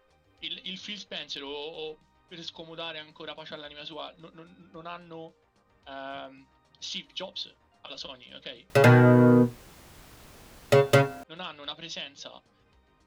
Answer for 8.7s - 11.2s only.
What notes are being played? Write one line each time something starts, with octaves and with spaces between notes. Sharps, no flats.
C#3
B2 D#3
C#3
C#3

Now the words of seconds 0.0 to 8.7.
il, il Phil Spencer o, o per scomodare ancora pace all'anima sua non, non- non hanno ehm, Steve Jobs alla Sony, ok?